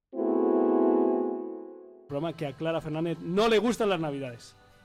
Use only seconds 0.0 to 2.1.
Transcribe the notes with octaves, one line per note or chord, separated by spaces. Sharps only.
A3 B3 C4 E4 F#4 G#4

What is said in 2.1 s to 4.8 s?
programa que a Clara Fernández no le gustan las navidades.